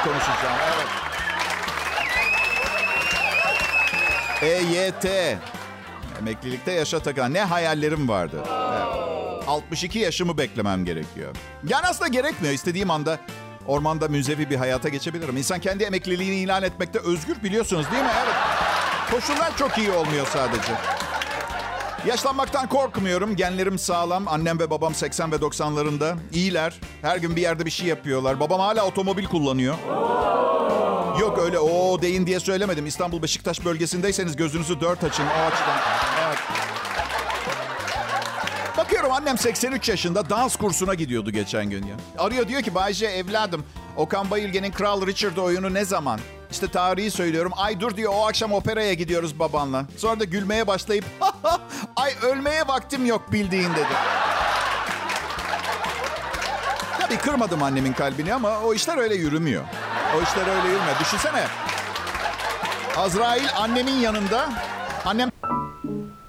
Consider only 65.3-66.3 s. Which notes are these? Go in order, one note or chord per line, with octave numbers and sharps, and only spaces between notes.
E6
D2 B5 D6
D3 G#3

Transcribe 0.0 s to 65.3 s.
konuşacağım. Evet. EYT. Emeklilikte yaşa takan. Ne hayallerim vardı. Evet. 62 yaşımı beklemem gerekiyor. Yani aslında gerekmiyor. İstediğim anda ormanda müzevi bir hayata geçebilirim. İnsan kendi emekliliğini ilan etmekte özgür biliyorsunuz değil mi? Evet. Koşullar çok iyi olmuyor sadece. Yaşlanmaktan korkmuyorum. Genlerim sağlam. Annem ve babam 80 ve 90'larında. İyiler. Her gün bir yerde bir şey yapıyorlar. Babam hala otomobil kullanıyor. Yok öyle o deyin diye söylemedim. İstanbul Beşiktaş bölgesindeyseniz gözünüzü dört açın o açıdan. Evet. Annem 83 yaşında dans kursuna gidiyordu geçen gün ya. Arıyor diyor ki Bayce evladım Okan Bayülgen'in Kral Richard oyunu ne zaman? İşte tarihi söylüyorum. Ay dur diyor o akşam operaya gidiyoruz babanla. Sonra da gülmeye başlayıp ay ölmeye vaktim yok bildiğin dedi. Tabii kırmadım annemin kalbini ama o işler öyle yürümüyor. O işler öyle yürümüyor. Düşünsene. Azrail annemin yanında. Annem